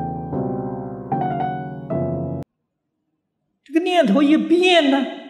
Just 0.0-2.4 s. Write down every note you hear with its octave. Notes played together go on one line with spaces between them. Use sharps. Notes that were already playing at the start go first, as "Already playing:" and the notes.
Already playing: E1 E2 C#3 E3 A3 G5
C#2 B2 G3 C4
D#2 C#3 F#3 G5
F#5
F5
F#5
F#1 E2 C#3 F3 E5